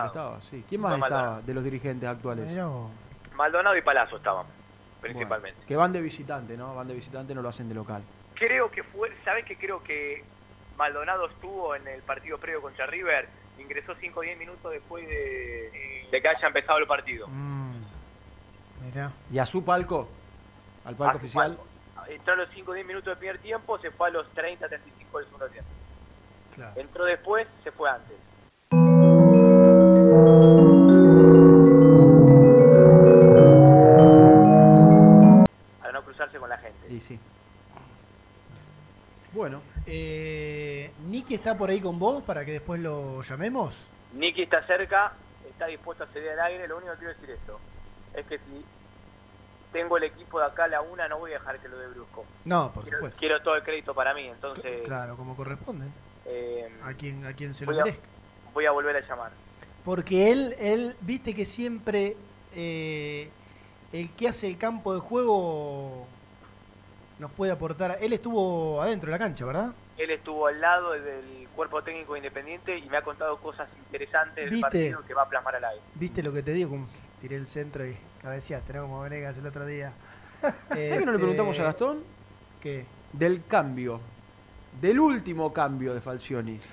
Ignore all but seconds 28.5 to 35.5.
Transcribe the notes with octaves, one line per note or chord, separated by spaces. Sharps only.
E3 B3
C#5
E4
F#3 A#4
B3
C#5
E4
E4
A#4
E3 E5
E4
E4
F#3 C#4
C#4
F#4
E3 A#4
C#4
C#4
D#3 A#3
B4
D#4
C#3 G#4
D#3
A#3
C#3
B4
D#3 B3
C#5
F#4
E3 A#4
E3 B3
D#3 C#5
B2
C#3 D#4
F#5
A#4
C#3
B2 D#5
E3 D#4
D#3
B2 F#5
D#3 G#3
D#5
D#4
E3 G#4
G#3
D#5
F#3 A#3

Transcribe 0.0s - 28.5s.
que estaba. Sí. ¿Quién más Fue estaba Maldonado. de los dirigentes actuales? Maldonado y Palazzo estaban, principalmente. Que van de visitante, ¿no? Van de visitante, no lo hacen de local. Creo que fue, ¿sabes que creo que Maldonado estuvo en el partido previo contra River? Ingresó 5 o 10 minutos después de, de que haya empezado el partido. Mirá. ¿Y a su palco? ¿Al palco A oficial? palco. Entró a los 5 o 10 minutos del primer tiempo, se fue a los 30, 35 del segundo tiempo. Claro. Entró después, se fue antes,